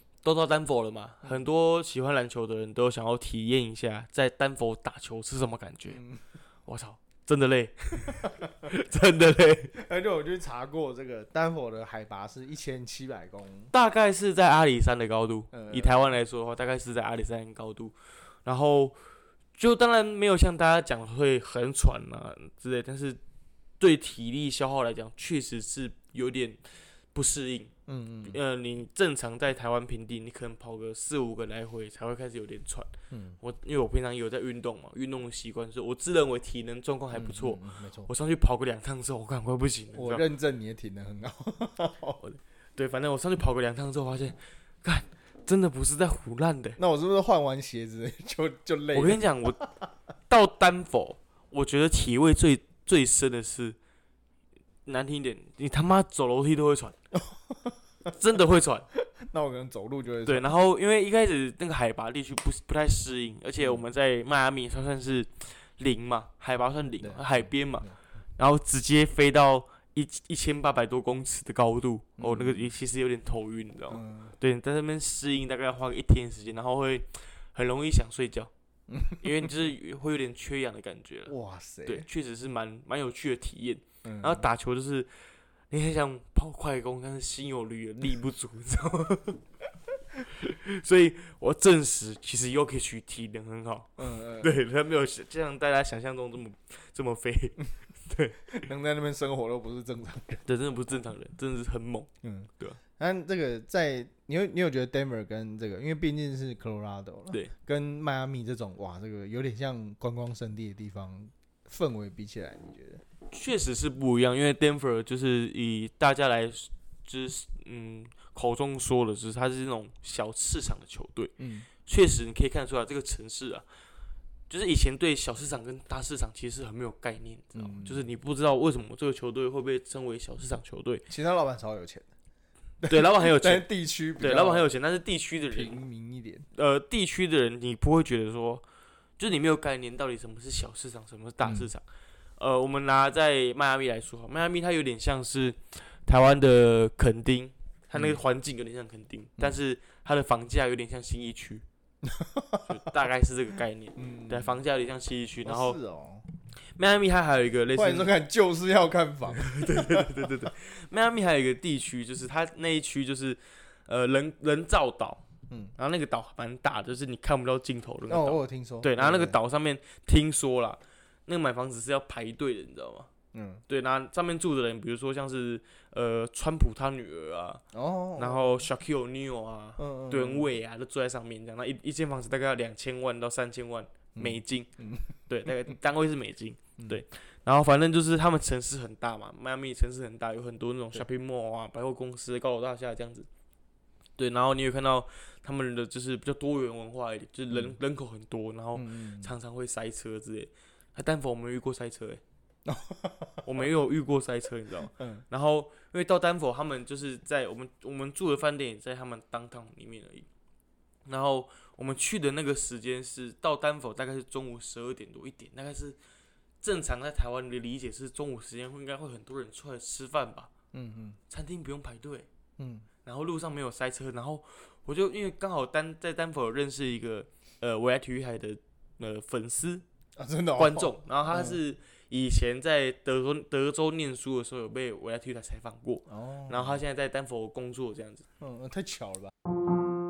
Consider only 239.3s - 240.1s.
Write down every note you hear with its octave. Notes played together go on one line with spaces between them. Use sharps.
F3
F3